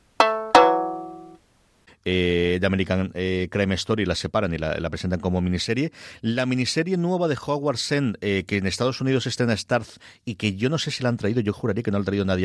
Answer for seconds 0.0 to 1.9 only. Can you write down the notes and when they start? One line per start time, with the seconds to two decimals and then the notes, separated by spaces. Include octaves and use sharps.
0.20 A3
0.55 E3 F#3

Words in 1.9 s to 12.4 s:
eh, de American eh, Crime Story la separan y la, la presentan como miniserie. La miniserie nueva de Howard Sen, que en Estados Unidos está en Starz y que yo no sé si la han traído, yo juraría que no la ha traído nadie